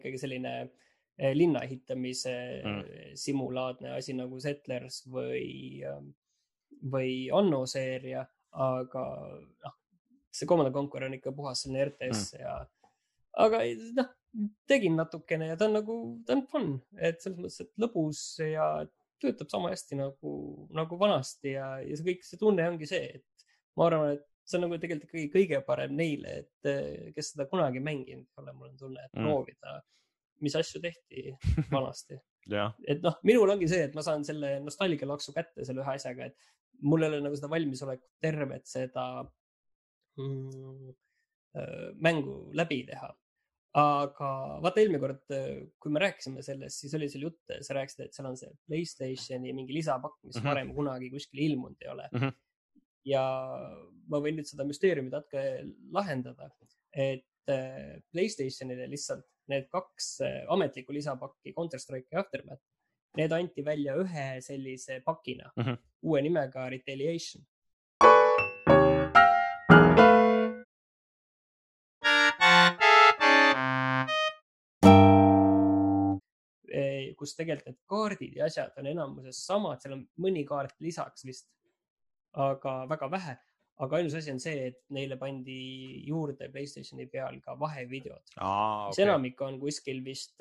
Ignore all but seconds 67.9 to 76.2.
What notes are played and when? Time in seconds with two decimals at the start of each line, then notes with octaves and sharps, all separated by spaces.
68.01 A4 B4 D5 G#5 C#6
68.38 E7
68.67 D#2 C3 C#5
69.15 F5 G5 E6 F6 A#6
69.69 E1 B1 E2 G#4 F6 F#6
69.97 A3 B4 F5
72.04 D4 A#4 A#5 G#6
72.41 F3 F#5 A5 C#6 A#6
72.80 G#4 A4 E5 F5
73.20 C#4 D#4 G#4 D5 A5
73.52 C3
74.07 D#5
74.83 G2 A#4 E5 G5